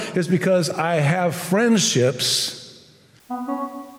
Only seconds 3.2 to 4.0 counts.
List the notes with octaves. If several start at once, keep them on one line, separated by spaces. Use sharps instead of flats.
B3
C#4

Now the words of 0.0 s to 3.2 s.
is because I have friendships